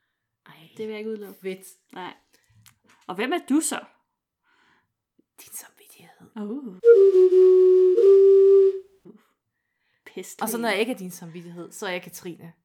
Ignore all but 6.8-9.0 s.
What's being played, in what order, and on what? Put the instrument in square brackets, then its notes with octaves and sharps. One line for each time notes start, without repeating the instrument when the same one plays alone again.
[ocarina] A#4
G4
F#4
F#4
A#4
G4